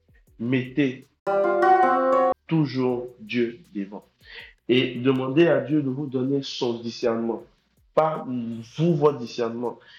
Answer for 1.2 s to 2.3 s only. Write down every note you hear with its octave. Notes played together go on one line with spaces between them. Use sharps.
G3
F4
F#4
C4
C#5